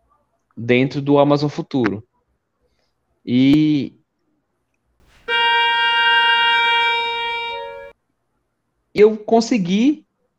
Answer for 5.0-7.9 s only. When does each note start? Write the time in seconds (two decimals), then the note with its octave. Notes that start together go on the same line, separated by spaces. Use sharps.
5.29 A#4 G6
7.51 C#5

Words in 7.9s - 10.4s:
eu consegui,